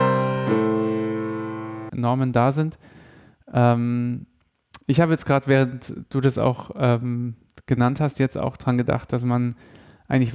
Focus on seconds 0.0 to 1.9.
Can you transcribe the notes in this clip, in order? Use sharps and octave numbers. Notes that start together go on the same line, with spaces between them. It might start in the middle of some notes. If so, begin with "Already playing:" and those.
Already playing: C3 G3 A#4 C5
A2 A3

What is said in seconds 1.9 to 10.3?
Normen da sind. Ähm, ich habe jetzt gerade, während du das auch ähm, genannt hast, jetzt auch dran gedacht, dass man eigentlich